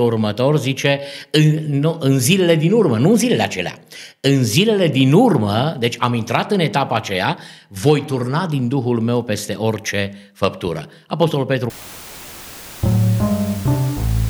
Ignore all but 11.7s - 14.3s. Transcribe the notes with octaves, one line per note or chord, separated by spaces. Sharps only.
A2 F#3
G2 G#3
C3 D4
A1